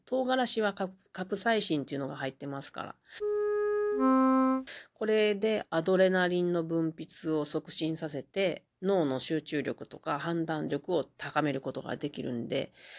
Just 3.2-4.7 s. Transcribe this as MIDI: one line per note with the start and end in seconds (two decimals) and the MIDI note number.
3.21 4.09 68
3.95 4.56 60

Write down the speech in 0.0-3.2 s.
唐辛子はカプサイシンっていうのが入ってますから。